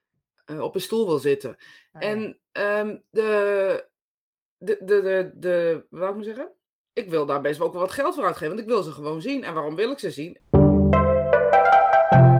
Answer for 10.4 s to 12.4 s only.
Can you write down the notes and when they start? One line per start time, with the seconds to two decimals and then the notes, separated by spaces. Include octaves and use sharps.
10.54 E2 D3 G3
10.93 C5 E5
11.33 B4 D5
11.53 E5 G5
11.65 F5
11.72 E5 G5
11.93 E5 G5
12.12 C3 F3 E5 G5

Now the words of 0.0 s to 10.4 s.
eh, op een stoel wil zitten. Oh, ja. En de, de, de, de, de, wat wou ik zeggen? ik wil daar best wel ook wel wat geld voor uitgeven, want ik wil ze gewoon zien. En waarom wil ik ze zien?